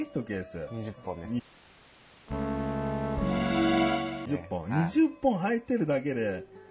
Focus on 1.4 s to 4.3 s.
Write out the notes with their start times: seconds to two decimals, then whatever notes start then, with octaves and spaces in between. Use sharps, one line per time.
2.30 C#2 A3
3.17 F#3 A#3 E4 C#5 F5 F#5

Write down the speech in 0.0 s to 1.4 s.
一ケース。20本ですね。